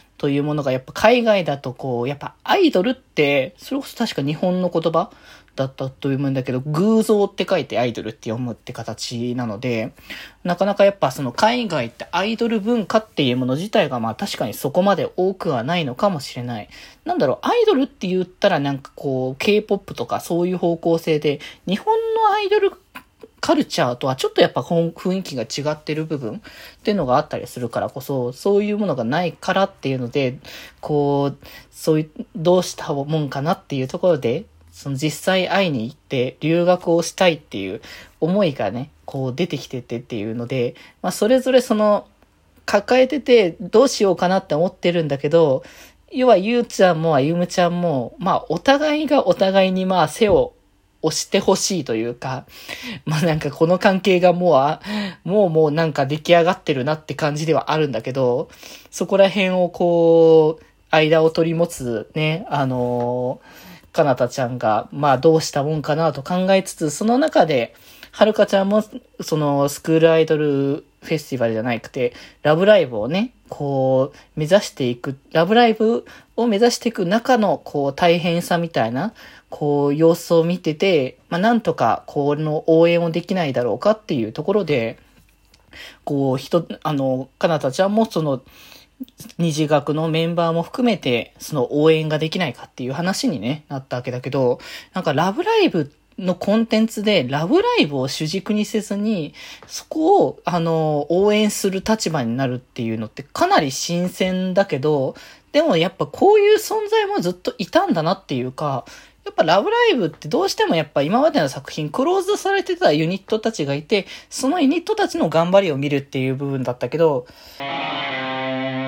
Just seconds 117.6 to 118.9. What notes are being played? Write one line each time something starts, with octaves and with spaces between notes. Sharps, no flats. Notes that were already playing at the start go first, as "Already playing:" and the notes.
Already playing: C#3
E3
D#3
D3
C#3
C3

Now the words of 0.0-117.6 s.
というものがやっぱ海外だとこう、やっぱアイドルって、それこそ確か日本の言葉だったと思うんだけど、偶像って書いてアイドルって読むって形なので、なかなかやっぱその海外ってアイドル文化っていうもの自体がまあ確かにそこまで多くはないのかもしれない。なんだろう、アイドルって言ったらなんかこう、K-POP とかそういう方向性で、日本のアイドル カルチャーとはちょっとやっぱ雰囲気が違ってる部分っていうのがあったりするからこそ、そういうものがないからっていうので、こう、そういう、どうしたもんかなっていうところで、その実際会いに行って留学をしたいっていう思いがね、こう出てきててっていうので、まあそれぞれその抱えててどうしようかなって思ってるんだけど、要はゆうちゃんもあゆむちゃんも、まあお互いがお互いにまあ背を押してほしいというか、まあなんかこの関係がもう、もうもうなんか出来上がってるなって感じではあるんだけど、そこら辺をこう、間を取り持つね、あのーかなたちゃんが、まあどうしたもんかなと考えつつ、その中で、はるかちゃんも、そのスクールアイドルフェスティバルじゃなくて、ラブライブをね、こう、目指していく、ラブライブを目指していく中の、こう、大変さみたいな、こう、様子を見てて、まあ、なんとか、この応援をできないだろうかっていうところで、こう、人、あの、かなたちゃんもその、二次学のメンバーも含めて、その応援ができないかっていう話にね、なったわけだけど、なんかラブライブのコンテンツでラブライブを主軸にせずに、そこを、あの、応援する立場になるっていうのってかなり新鮮だけど、でもやっぱこういう存在もずっといたんだなっていうか、やっぱラブライブってどうしてもやっぱ今までの作品クローズされてたユニットたちがいて、そのユニットたちの頑張りを見るっていう部分だったけど、